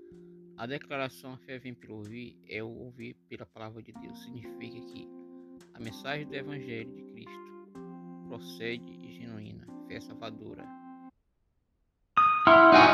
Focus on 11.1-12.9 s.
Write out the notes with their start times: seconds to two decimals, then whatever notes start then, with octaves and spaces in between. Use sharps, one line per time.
12.17 D#6
12.47 E4 F#5 C6 F6
12.72 D#4 F#4 G#5